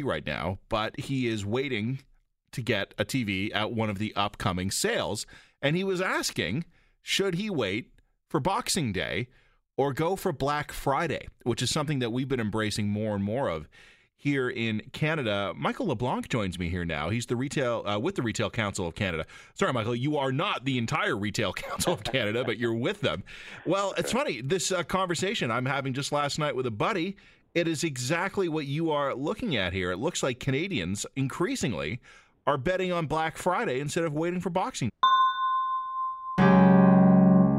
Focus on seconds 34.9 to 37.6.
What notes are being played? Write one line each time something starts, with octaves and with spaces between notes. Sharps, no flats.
C6
C#2 F#3 G#3 G4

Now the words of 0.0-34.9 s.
right now, but he is waiting to get a TV at one of the upcoming sales. And he was asking, should he wait for Boxing Day or go for Black Friday, which is something that we've been embracing more and more of here in Canada. Michael LeBlanc joins me here now. He's the retail uh, with the Retail Council of Canada. Sorry, Michael, you are not the entire Retail Council of Canada, but you're with them. Well, it's funny this uh, conversation I'm having just last night with a buddy. It is exactly what you are looking at here. It looks like Canadians increasingly are betting on Black Friday instead of waiting for Boxing